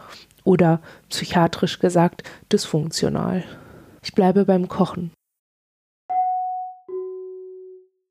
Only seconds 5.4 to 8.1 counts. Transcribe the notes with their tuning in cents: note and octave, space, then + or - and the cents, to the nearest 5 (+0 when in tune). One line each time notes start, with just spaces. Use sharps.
F#5 -5
F#4 +10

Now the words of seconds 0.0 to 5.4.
Oder psychiatrisch gesagt dysfunktional. Ich bleibe beim Kochen.